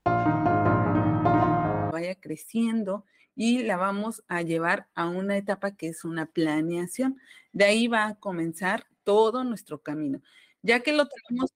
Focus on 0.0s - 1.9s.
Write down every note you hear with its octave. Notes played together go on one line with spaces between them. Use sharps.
A#1 F4
D#3 D#4
G#2 F4
A#1 F4
A#1
D#4
D#3
A#1 F4
D#4
D#3 F4
G#2